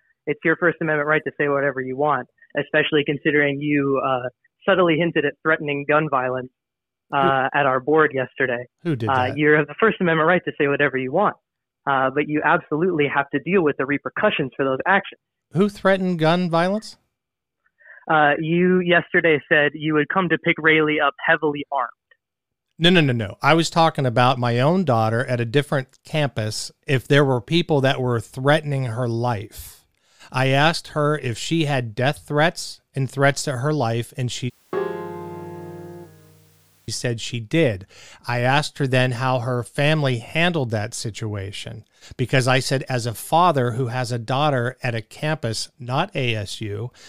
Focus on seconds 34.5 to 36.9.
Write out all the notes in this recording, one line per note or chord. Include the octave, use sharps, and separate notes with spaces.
G2 D#3 F3 G#3 F#4 G4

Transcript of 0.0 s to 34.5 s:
It's your First Amendment right to say whatever you want, especially considering you uh, subtly hinted at threatening gun violence uh, at our board yesterday. Who did Uh, that? you have the First Amendment right to say whatever you want, uh, but you absolutely have to deal with the repercussions for those actions. Who threatened gun violence? Uh, you yesterday said you would come to pick Rae'Lee up heavily armed. No, no, no, no. I was talking about my own daughter at a different campus. If there were people that were threatening her life, I asked her if she had death threats and threats to her life, and she